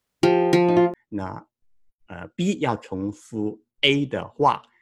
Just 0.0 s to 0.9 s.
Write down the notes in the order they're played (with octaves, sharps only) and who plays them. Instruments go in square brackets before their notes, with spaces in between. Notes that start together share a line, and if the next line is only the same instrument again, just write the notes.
[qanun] F3 [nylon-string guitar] G4
[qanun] F3
[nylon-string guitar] D#4
F4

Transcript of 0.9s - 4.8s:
那 呃 B 要重复 A 的话